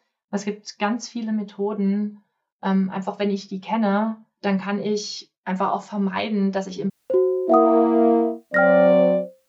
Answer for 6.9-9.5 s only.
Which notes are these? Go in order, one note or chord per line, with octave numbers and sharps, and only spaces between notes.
F#4 C5
A#3 E4 E5 F#5 D#6
F#3 C4 D5 G5 F6 A#6
C5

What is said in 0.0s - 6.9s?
Es gibt ganz viele Methoden, ähm, einfach wenn ich die kenne, dann kann ich einfach auch vermeiden, dass ich in